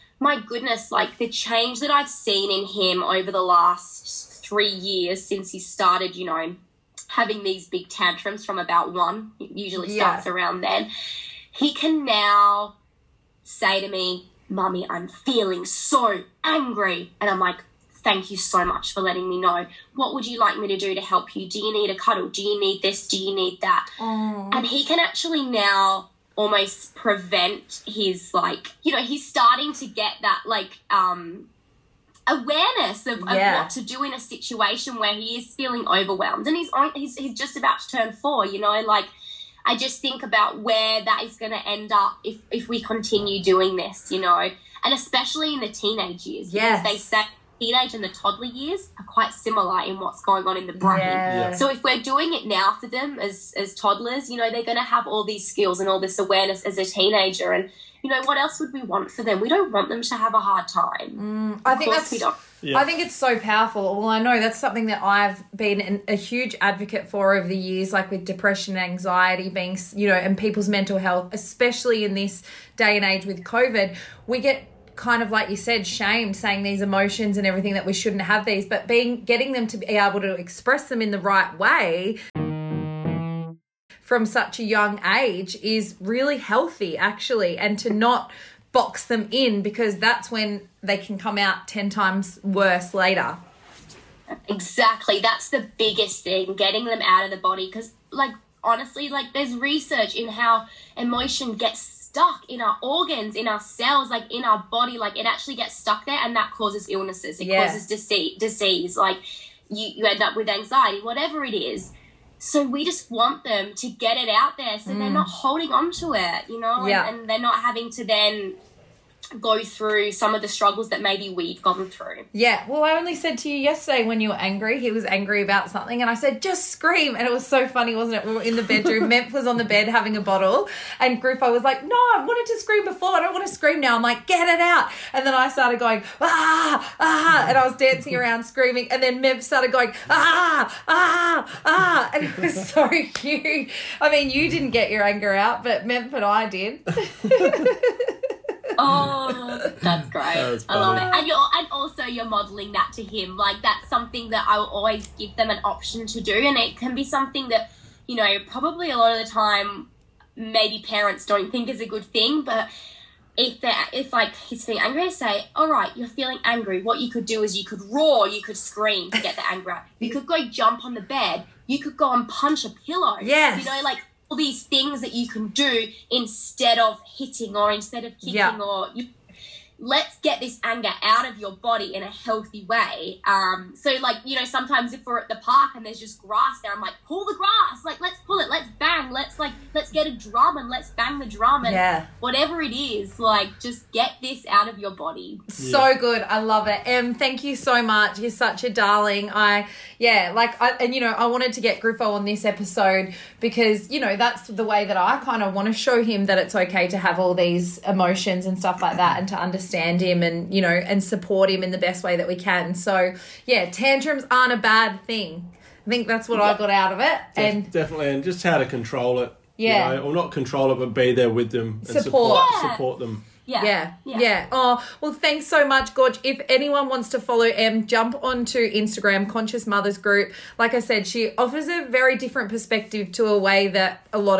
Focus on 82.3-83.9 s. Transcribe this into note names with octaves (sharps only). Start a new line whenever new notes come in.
G2 D3 D#3 F#3 A#3 D#4
G2 D3 F#3 A#3 D#4
G2 D3 E3 F#3 A#3 D#4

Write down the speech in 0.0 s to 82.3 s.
my goodness, like the change that I've seen in him over the last three years since he started, you know, having these big tantrums from about one, it usually Yeah. starts around then. He can now say to me, Mummy, I'm feeling so angry. And I'm like, Thank you so much for letting me know. What would you like me to do to help you? Do you need a cuddle? Do you need this? Do you need that? and he can actually now almost prevent his like you know he's starting to get that like um awareness of, of Yeah. what to do in a situation where he is feeling overwhelmed and he's on he's, he's just about to turn four you know like i just think about where that is going to end up if if we continue doing this you know and especially in the teenage years Yes. they say teenage and the toddler years are quite similar in what's going on in the brain Yeah. so if we're doing it now for them as as toddlers, you know, they're going to have all these skills and all this awareness as a teenager and you know, what else would we want for them? We don't want them to have a hard time. Mm, I Of think that's we don't. Yeah. I think it's so powerful. Well, I know that's something that I've been an, a huge advocate for over the years, like with depression, anxiety, being, you know, and people's mental health, especially in this day and age with COVID. We get kind of like you said shamed saying these emotions and everything that we shouldn't have these but being getting them to be able to express them in the right way